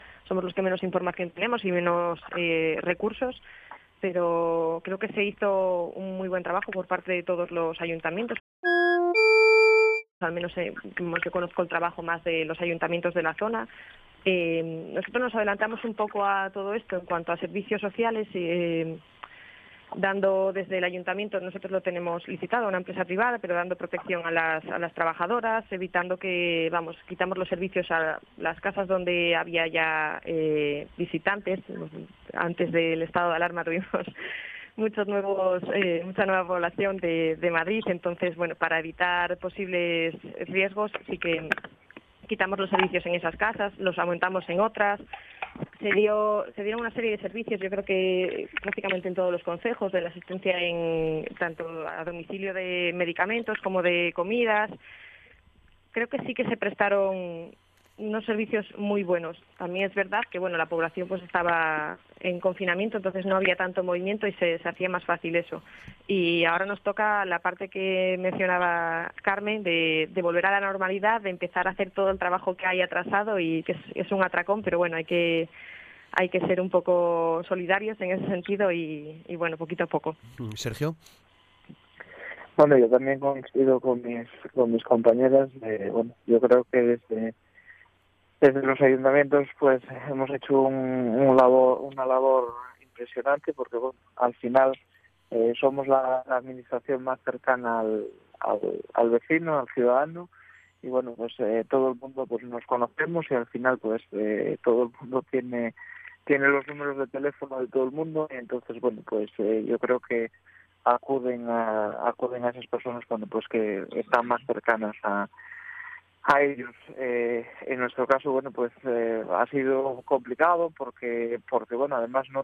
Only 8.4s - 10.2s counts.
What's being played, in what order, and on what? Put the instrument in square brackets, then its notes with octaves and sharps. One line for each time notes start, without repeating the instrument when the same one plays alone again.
[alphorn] F4 [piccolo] G#6
[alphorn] A4 [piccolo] D7